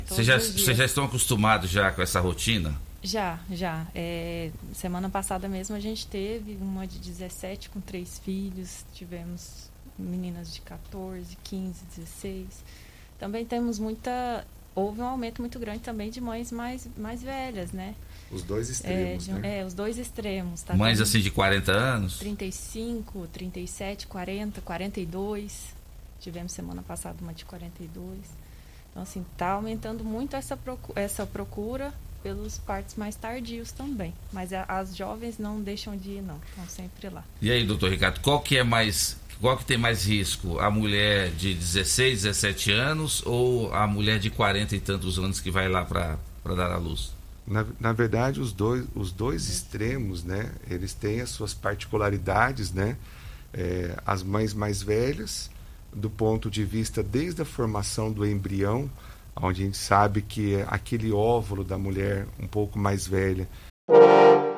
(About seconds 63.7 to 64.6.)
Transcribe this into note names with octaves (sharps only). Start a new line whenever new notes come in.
D3 F3 G3 A#4